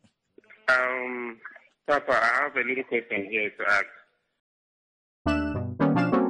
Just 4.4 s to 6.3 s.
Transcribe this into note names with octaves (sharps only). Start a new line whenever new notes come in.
D#2 A3 D4 E5 F#6 E7
G2 B2
D#3 G3 A#3 B3 C#4
B2 F3 C#4 D4 F5 E7
G3 A#3 C4 C#4 F#4 A4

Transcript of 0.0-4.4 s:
Um, Papa, I have a little question here to ask.